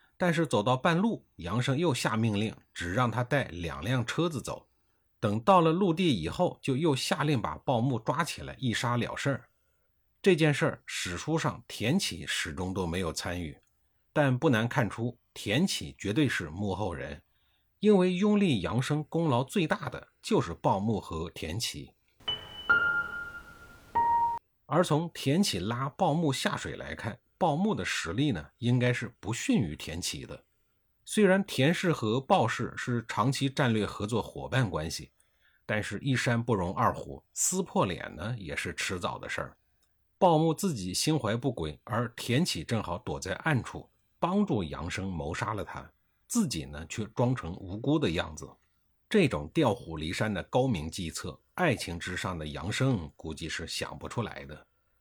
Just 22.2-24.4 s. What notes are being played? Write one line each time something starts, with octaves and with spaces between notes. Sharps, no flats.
F#7
F6
A#5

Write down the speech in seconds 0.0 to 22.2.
但是走到半路，杨生又下命令，只让他带两辆车子走。等到了陆地以后，就又下令把鲍牧抓起来，一杀了事儿。这件事儿史书上田启始终都没有参与，但不难看出。田启绝对是幕后人，因为拥立杨生功劳最大的就是鲍牧和田启。